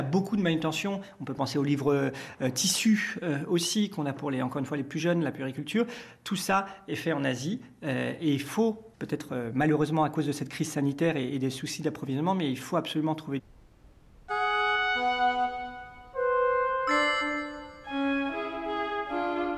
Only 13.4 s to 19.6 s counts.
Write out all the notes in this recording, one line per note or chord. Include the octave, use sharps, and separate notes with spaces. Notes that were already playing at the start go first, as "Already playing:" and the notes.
G#4 F#5
B3
B4 C5
D4 E6 A6 C7
C#4 G#5
E4 G#4
G#4
D4 F4